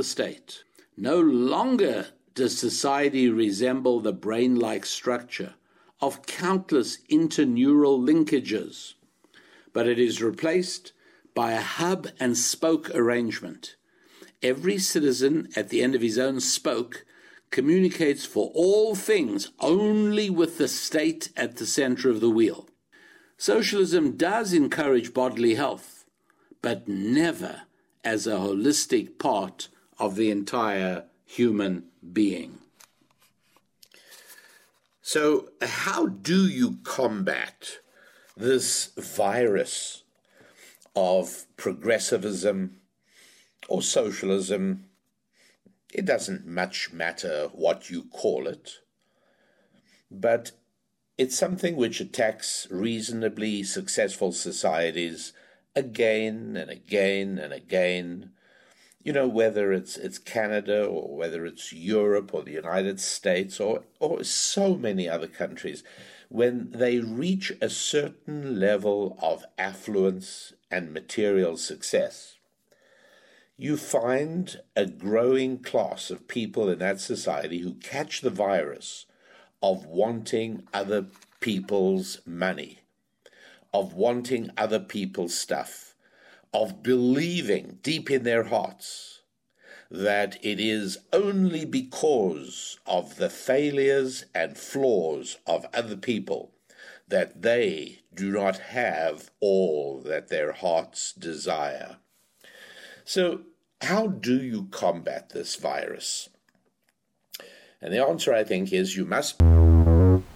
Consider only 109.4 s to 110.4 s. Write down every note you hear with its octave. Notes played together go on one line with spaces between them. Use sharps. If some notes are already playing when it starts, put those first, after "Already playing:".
Already playing: E2
E2
F#2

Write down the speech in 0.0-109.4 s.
state. No longer does society resemble the brain like structure of countless interneural linkages, but it is replaced by a hub and spoke arrangement. Every citizen at the end of his own spoke communicates for all things only with the state at the center of the wheel. Socialism does encourage bodily health but never as a holistic part of the entire human being. So, how do you combat this virus of progressivism or socialism? It doesn't much matter what you call it, but it's something which attacks reasonably successful societies again and again and again you know, whether it's it's Canada or whether it's Europe or the United States or or so many other countries, when they reach a certain level of affluence and material success, you find a growing class of people in that society who catch the virus of wanting other people's money, of wanting other people's stuff of believing deep in their hearts that it is only because of the failures and flaws of other people that they do not have all that their hearts desire. So, how do you combat this virus? And the answer, I think, is you must